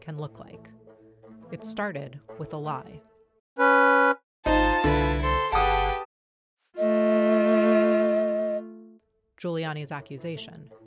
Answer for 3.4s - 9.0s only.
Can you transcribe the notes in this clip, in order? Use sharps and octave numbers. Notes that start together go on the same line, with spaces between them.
C#4 B4
G#1 D#4 F4 C5 A5
C2 D3 E4 B4
A4 C5 C6
G1 G4 G#4 B4 F#5 A5 D#6
A3 F4 D#5